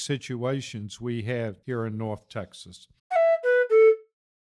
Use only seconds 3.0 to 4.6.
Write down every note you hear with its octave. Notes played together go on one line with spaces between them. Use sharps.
F#5
E5
B4
A4